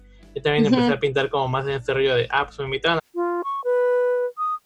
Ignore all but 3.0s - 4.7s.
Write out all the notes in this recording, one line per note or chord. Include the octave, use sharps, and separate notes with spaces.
F4
C#6
B4
D#6